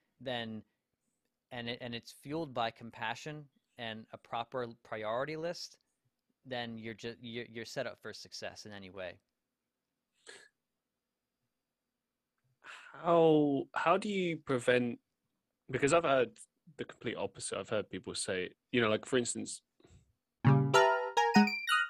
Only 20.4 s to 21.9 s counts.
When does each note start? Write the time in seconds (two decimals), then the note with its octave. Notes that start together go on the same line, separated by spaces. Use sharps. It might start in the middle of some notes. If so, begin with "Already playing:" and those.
20.44 A#2 C#3 G3
20.74 G4 B4 E5 A5 A#5 F6
21.17 A#4 G#5 A#5
21.34 G#3 F#5 A#5 D#7
21.47 D7
21.67 D#6 F6 F#6 A#6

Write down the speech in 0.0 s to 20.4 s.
then and it, and it's fueled by compassion and a proper priority list, then you're just you're, you're set up for success in any way. How how do you prevent? Because I've heard the complete opposite. I've heard people say, you know, like for instance,